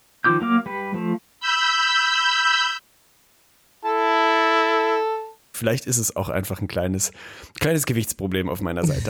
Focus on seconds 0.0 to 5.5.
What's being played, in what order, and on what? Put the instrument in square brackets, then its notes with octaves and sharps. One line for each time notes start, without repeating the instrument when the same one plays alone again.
[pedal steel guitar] D#3 F3 F4 D6 G6
F#3 A#3 F5 D6
G3 B4
F3 A3
[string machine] B5 E6 G6
[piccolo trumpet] E4 [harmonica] A4 A5